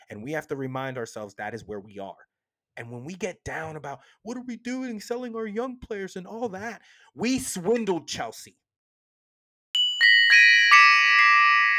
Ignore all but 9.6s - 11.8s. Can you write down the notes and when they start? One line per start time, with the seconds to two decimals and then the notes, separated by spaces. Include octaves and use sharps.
9.75 F#7
10.01 A#6 B6
10.30 G#6 A#6 D7 D#7
10.71 D6 B6 C#7 E7
11.19 C7